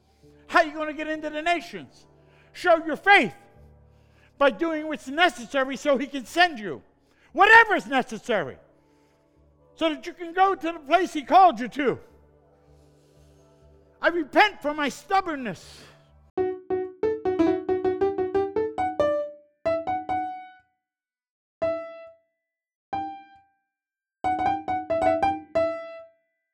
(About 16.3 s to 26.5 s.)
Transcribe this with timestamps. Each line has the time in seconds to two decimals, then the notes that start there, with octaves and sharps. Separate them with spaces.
16.37 F#4
16.70 F#4
17.03 A4
17.25 F#4
17.39 E4
17.47 F#4
17.69 F#4
17.84 F#4
18.01 G4
18.18 F#4
18.35 G4
18.56 A4
18.78 F#5
19.00 D5
19.66 E5
19.87 F#5
20.09 F#5
21.62 E5
22.93 G5
24.24 F#5
24.39 F#5
24.46 G5
24.68 F#5
24.90 E5
25.02 F#5
25.06 E5
25.23 G5
25.55 E5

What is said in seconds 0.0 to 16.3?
How are you going to get into the nations? Show your faith by doing what's necessary so he can send you. Whatever is necessary. So that you can go to the place he called you to. I repent for my stubbornness,